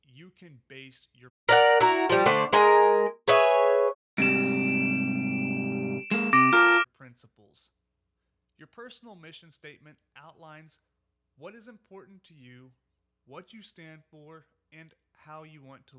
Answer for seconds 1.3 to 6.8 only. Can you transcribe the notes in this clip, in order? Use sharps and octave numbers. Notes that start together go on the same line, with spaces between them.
A#4 D5 F#5
E4 F#4 A#5
F3 G3
D3 A3 C5 D5
G#3 G#4 A#4
G#4 B4 C#5 E5
G#2 C3 G3 D7 E7
G#3 A#3 E7
C3 D6 A#6 D7
F4 A4 A#4 D6 F6